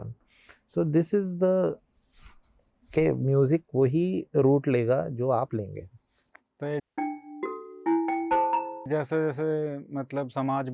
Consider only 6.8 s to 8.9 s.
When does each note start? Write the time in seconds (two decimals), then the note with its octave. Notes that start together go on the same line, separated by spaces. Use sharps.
6.98 D4 G5
7.43 F#4 A4
7.86 E4 G#5
8.08 G5
8.31 G#4 C5 A5
8.53 A#5